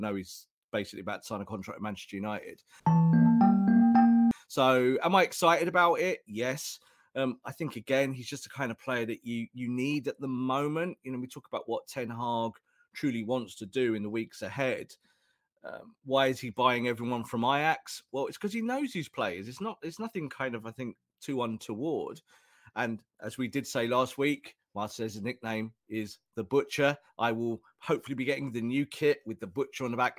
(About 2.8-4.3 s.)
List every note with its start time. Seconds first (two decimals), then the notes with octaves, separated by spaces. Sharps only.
2.86 E3 A5
3.13 A#3
3.41 G3 G5
3.68 A#3
3.95 A#3 G5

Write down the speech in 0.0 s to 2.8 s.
no, he's basically about to sign a contract at Manchester United.